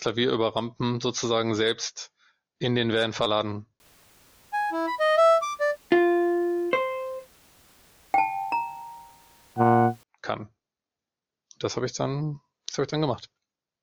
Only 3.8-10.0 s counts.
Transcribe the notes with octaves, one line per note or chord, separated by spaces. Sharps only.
G#5
E4
B5
D#5
E5
D6
D5
F4
C5
G5 A5
A#5
A#2 F#5